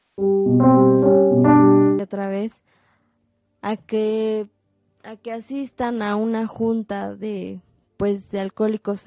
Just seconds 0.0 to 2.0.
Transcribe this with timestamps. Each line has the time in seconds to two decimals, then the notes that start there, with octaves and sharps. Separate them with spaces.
0.18 G3
0.46 B2
0.60 C4
0.74 G3
1.02 G3 C#4
1.31 B2
1.44 D4
1.59 G3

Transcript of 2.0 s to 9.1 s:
otra vez a que a que asistan a una junta de pues de alcohólicos